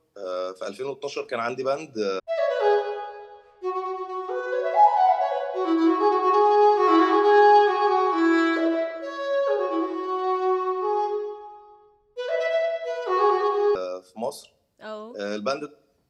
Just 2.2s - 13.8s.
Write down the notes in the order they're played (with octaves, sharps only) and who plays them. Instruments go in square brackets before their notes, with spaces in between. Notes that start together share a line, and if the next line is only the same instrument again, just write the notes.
[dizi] E5
C#5
B4
G#4
F#4
F#4
F#4
F#4
F#4
B4
C#5
E5
G#5
B5
G#5
F#5
E5
C#5
B4
F#4
E4
E4
F#4
G#4
F#4
F#4
G#4
F#4
E4
F#4
G#4
G#4
F#4
G#4
F#4
E4
E5
C#5
G#4
F#4
E4
F#4
G#4
B4
E5
E5
E5
B4
F#4
G#4
F#4
G#4
G#4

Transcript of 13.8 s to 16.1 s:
في مصر. آه الباند